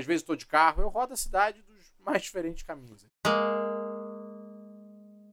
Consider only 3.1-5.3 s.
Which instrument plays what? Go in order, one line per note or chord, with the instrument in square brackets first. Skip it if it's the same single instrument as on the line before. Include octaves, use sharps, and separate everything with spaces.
[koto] G#3 A#3